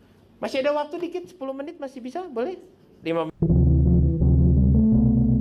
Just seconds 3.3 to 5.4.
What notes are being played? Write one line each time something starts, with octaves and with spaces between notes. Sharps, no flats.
E3
D2 C3 F3
E3
F3
E3
D2 C3 F3
F3
G3
A3
C2 B2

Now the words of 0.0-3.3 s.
Masih ada waktu dikit, 10 menit masih bisa? Boleh? 5